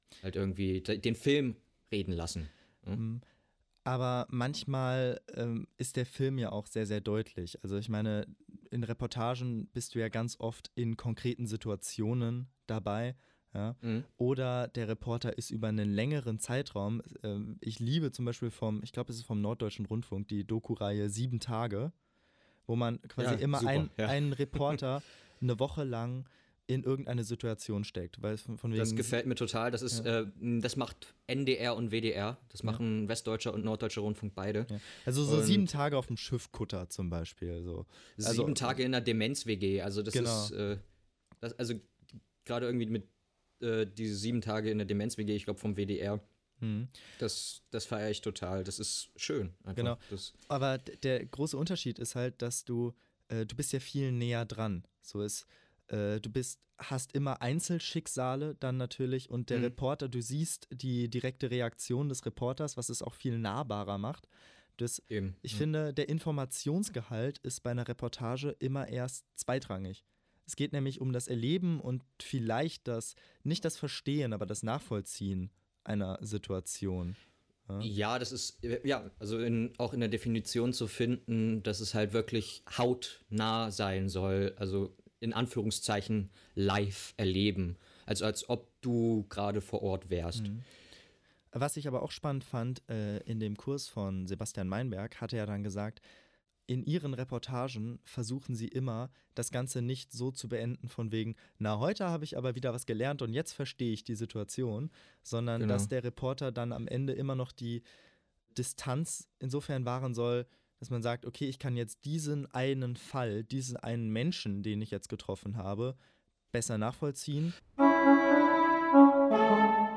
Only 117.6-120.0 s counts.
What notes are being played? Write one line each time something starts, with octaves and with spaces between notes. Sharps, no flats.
C#4 E4
C#4
D4
C#4
A3 A4
G#3